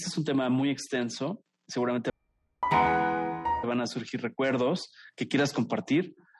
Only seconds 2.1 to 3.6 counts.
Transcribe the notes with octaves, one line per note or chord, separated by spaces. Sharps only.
B5
E3 G#3 B3 A#5
A#5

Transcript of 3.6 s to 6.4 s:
van a surgir recuerdos que quieras compartir.